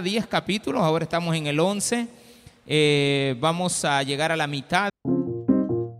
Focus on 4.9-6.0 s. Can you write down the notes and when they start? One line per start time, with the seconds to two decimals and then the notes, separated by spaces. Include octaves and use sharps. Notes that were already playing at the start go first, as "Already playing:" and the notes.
5.05 C#3 F3 C4
5.27 A#2
5.48 G3 C4 D#4
5.69 A#2